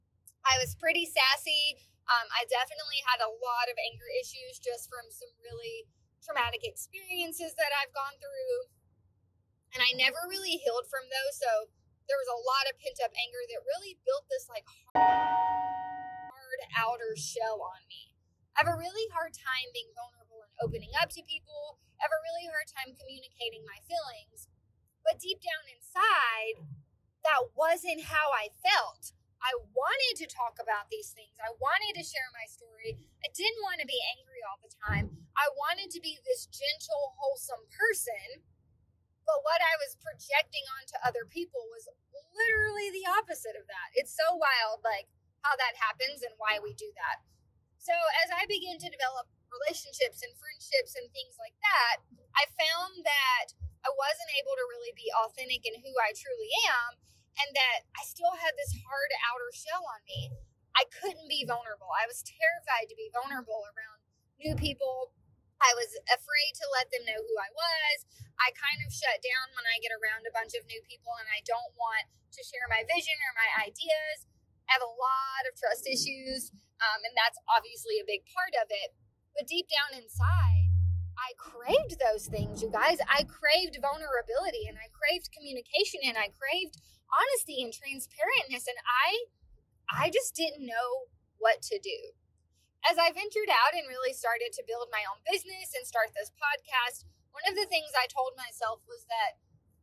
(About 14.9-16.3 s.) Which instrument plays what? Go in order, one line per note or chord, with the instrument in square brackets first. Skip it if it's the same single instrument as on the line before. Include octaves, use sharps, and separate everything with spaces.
[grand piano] F#5 A#5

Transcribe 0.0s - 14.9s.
I was pretty sassy. Um, I definitely had a lot of anger issues just from some really traumatic experiences that I've gone through. And I never really healed from those. So there was a lot of pent up anger that really built this like